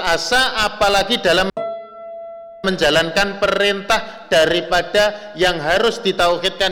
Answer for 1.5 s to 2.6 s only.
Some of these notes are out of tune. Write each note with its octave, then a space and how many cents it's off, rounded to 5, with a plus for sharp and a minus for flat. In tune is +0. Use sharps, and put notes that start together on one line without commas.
E5 +30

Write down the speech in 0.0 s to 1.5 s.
asa apalagi dalam